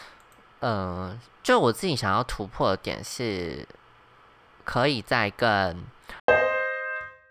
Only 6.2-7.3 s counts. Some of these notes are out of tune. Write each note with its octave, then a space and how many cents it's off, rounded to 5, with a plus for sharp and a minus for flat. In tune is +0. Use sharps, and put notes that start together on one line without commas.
C5 +0 D#5 +0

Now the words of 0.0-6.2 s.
嗯，就我自己想要突破的点是，可以在更